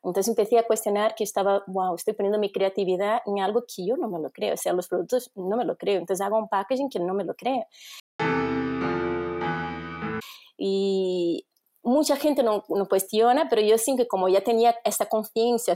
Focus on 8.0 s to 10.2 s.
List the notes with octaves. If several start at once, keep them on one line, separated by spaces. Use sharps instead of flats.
E2 C3 E3 A4
E2 D3 F3
E2 E3
A2 E3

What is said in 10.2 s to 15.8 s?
Y mucha gente no, no cuestiona, pero yo siento que como ya tenía esta conciencia, o